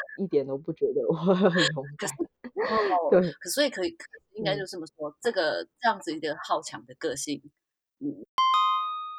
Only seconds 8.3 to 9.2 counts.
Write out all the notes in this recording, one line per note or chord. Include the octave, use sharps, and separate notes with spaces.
C6
D#6